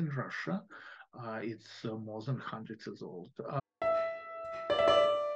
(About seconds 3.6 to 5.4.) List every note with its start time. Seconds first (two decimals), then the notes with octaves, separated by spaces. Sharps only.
3.82 E5
4.70 D5
4.79 E5
4.88 D5